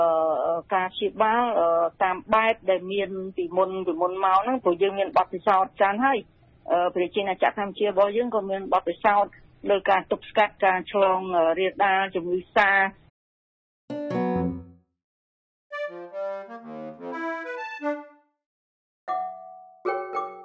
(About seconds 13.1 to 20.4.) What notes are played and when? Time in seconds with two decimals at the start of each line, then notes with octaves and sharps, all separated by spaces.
13.90 D4
14.10 F#3 B3
14.36 F2
15.72 D5
15.89 F3
16.12 G3
16.48 A#3
16.60 D#2
16.96 F2
17.11 E4
17.45 B4
17.57 A5
17.82 D4
19.08 E5 F#5 D6
19.85 F#4 G#4 A#4 C#5 G5
20.13 A#4 G5 D6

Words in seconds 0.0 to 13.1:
ការព្យាបាលតាមបែបដែលមានពីមុនពីមុនមកហ្នឹងព្រោះយើងមានបទពិសោធន៍ច្រើនហើយប្រជាជនចក្រកម្ពុជារបស់យើងក៏មានបទពិសោធន៍លើការទប់ស្កាត់ការឆ្លងរាលដាលជំងឺសា